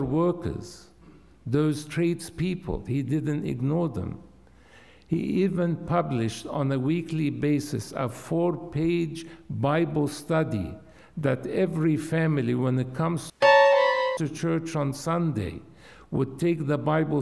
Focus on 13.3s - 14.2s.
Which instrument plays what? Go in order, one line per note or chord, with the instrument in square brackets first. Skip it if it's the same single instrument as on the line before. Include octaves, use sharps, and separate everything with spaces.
[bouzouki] C#5 [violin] A5 A#5
[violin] C5 B5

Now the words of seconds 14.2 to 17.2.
to church on Sunday, would take the Bible